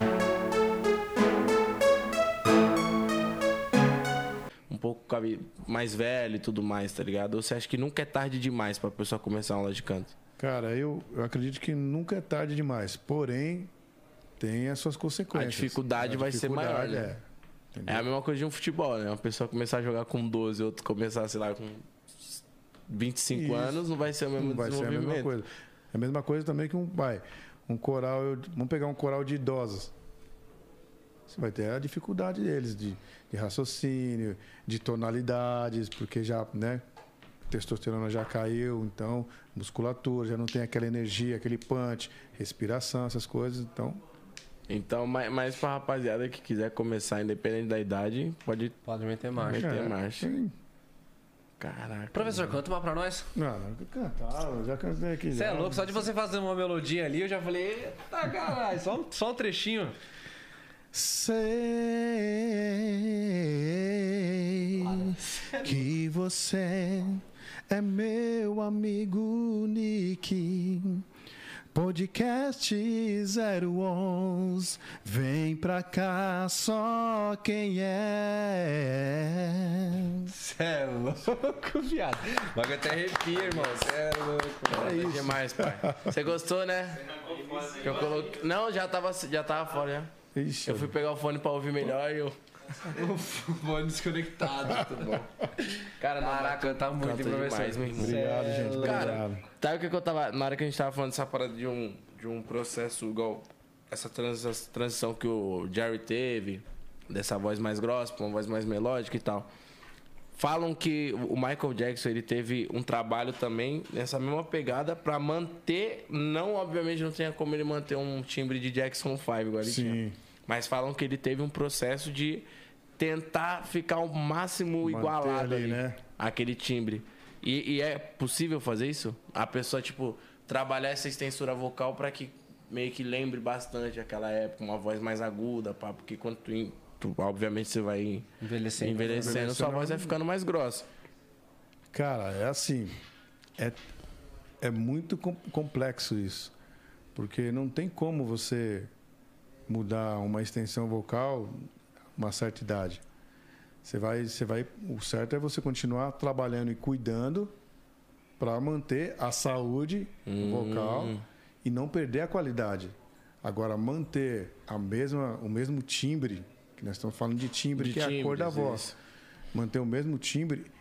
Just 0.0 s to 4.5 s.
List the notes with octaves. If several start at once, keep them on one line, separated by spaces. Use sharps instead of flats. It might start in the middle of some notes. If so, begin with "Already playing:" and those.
Already playing: A2 F#3 A3
C#5
A4
G#4
A2 G#3 B3
A4
C#5
E5
A2 E3 A3 D#6
C#6
D#5
C#5
C#3 G#3 B3 G#5
F#5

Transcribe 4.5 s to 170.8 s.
um pouco mais velha e tudo mais, tá ligado? Ou você acha que nunca é tarde demais pra pessoa começar uma aula de canto? Cara, eu, eu acredito que nunca é tarde demais. Porém, tem as suas consequências. A dificuldade vai ser maior, né? É. É a mesma coisa de um futebol, né? Uma pessoa começar a jogar com 12, outro começar, sei lá, com 25 Isso. anos, não vai ser o mesmo Não vai ser a mesma coisa. É a mesma coisa também que um pai. Um coral, eu- vamos pegar um coral de idosos. Você vai ter a dificuldade deles de, de raciocínio, de tonalidades, porque já, né? Testosterona já caiu, então musculatura, já não tem aquela energia, aquele punch, respiração, essas coisas. Então, Então, mas, mas pra rapaziada que quiser começar, independente da idade, pode Pode meter marcha. Meter é, marcha. Caraca. Professor, canta uma pra nós. Não, não, cantar, eu já cantei aqui. Você é louco, só de você fazer uma melodia ali, eu já falei, eita caralho, só, só um trechinho. Sei que você é meu amigo Nick. Podcast 011, vem pra cá só quem é. Você é louco, viado. Vai até arrepia, irmão. Você é louco, mano. É demais, pai. Você gostou, né? Que eu coloquei... Não, já tava, já tava fora, já. Ixi, Eu fui pegar o fone pra ouvir melhor e eu... Fone desconectado, tudo bom. Cara, na hora Caraca, muito, Canta hein, professor. demais, meu irmão. Obrigado, é gente. louco. Cara, Obrigado. sabe o que, que eu tava. Na hora que a gente tava falando dessa parada de um, de um processo igual. essa trans- transição que o Jerry teve, dessa voz mais grossa pra uma voz mais melódica e tal. Falam que o Michael Jackson ele teve um trabalho também nessa mesma pegada pra manter, não obviamente não tinha como ele manter um timbre de Jackson 5 igual ele Sim. tinha. Mas falam que ele teve um processo de tentar ficar o máximo Manter igualado ali, ali, né? aquele timbre. E, e é possível fazer isso? A pessoa, tipo, trabalhar essa extensura vocal pra que meio que lembre bastante aquela época, uma voz mais aguda, pá, porque quando tu, in- tu- obviamente você vai Envelhecendo. envelhecendo, sua voz vai ficando mais grossa. Cara, é assim. É, é muito com- complexo isso. Porque não tem como você mudar uma extensão vocal uma certa idade. Você vai, você vai, o certo é você continuar trabalhando e cuidando para manter a saúde vocal e não perder a qualidade. Agora manter a mesma, o mesmo timbre, que nós estamos falando de timbre, De que é a cor da timbres, voz. Manter o mesmo timbre